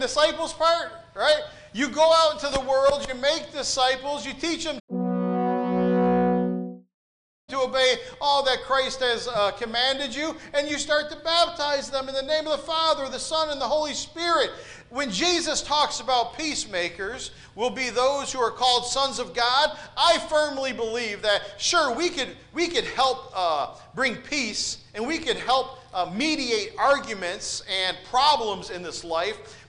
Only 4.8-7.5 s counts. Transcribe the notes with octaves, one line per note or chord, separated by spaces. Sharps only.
F#3 B3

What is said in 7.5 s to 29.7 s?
to obey all that Christ has uh, commanded you, and you start to baptize them in the name of the Father, the Son, and the Holy Spirit. When Jesus talks about peacemakers, will be those who are called sons of God. I firmly believe that sure we could we could help uh, bring peace and we could help uh, mediate arguments and problems in this life.